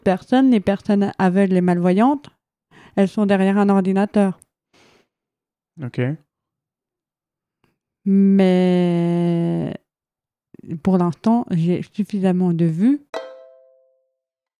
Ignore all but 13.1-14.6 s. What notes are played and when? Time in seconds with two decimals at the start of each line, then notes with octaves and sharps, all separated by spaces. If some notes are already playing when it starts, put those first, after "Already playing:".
13.14 C5 E5